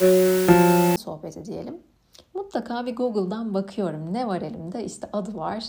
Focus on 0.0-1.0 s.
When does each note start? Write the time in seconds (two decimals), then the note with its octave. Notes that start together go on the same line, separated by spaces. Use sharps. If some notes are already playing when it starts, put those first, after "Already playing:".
Already playing: F#3
0.48 F3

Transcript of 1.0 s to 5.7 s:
sohbeti diyelim. Mutlaka bir Google'dan bakıyorum. Ne var elimde? İşte adı var,